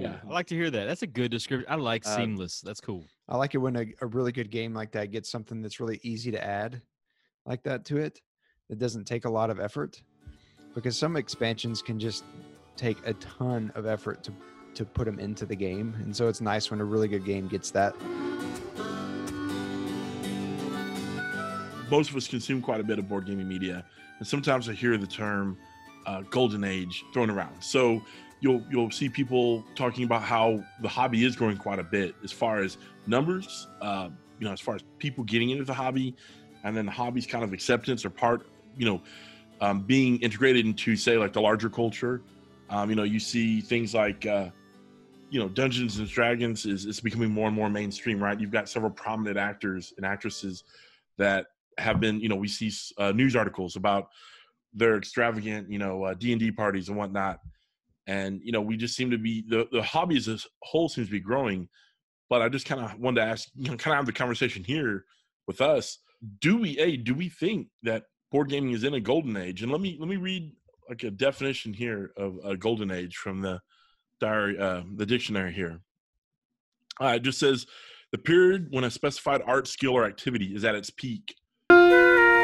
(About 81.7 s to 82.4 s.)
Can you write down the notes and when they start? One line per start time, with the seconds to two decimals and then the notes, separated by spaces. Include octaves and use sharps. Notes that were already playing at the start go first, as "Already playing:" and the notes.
Already playing: F4
81.90 B4
82.17 A#4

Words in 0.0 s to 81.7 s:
Yeah. I like to hear that. That's a good description. I like Uh, seamless. That's cool. I like it when a, a really good game like that gets something that's really easy to add like that to it. That doesn't take a lot of effort because some expansions can just take a ton of effort to to put them into the game. And so it's nice when a really good game gets that. most of us consume quite a bit of board gaming media and sometimes i hear the term uh, golden age thrown around so you'll you'll see people talking about how the hobby is growing quite a bit as far as numbers uh, you know as far as people getting into the hobby and then the hobby's kind of acceptance or part you know um, being integrated into say like the larger culture. Um, you know you see things like uh, you know dungeons and dragons is, is becoming more and more mainstream right? You've got several prominent actors and actresses that have been you know we see uh, news articles about their extravagant you know uh, d&d parties and whatnot and you know we just seem to be the, the hobby as a whole seems to be growing. But i just kind of wanted to ask you know kind of have the conversation here with us. Do we a do we think that board gaming is in a golden age? And let me let me read like a definition here of a golden age from the diary uh, the dictionary here. Uh, it just says the period when a specified art skill or activity is at its peak.